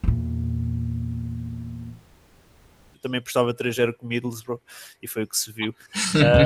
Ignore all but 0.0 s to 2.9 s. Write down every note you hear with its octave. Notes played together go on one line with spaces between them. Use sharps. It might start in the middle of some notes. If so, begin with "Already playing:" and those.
E2 A#2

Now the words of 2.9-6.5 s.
Eu também apostava 3-0 com Middlesbrough e foi o que se viu.